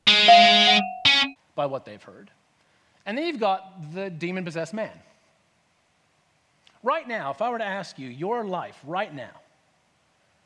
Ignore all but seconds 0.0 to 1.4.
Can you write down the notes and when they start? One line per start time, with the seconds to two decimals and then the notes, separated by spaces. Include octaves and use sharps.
0.08 G#3
0.28 F5
0.67 F#5
1.06 C#4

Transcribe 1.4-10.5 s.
by what they've heard. And then you've got the demon possessed man. Right now, if I were to ask you your life right now,